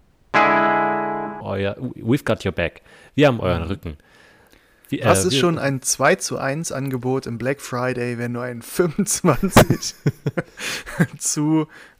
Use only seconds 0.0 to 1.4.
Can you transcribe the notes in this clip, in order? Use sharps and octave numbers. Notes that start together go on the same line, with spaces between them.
D3 G#3 E4 G#4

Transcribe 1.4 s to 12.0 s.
euer, we've got your back, wir haben euren Rücken. Wie, äh, Was ist schon ein 2 zu 1 Angebot im Black Friday, wenn du ein 25 zu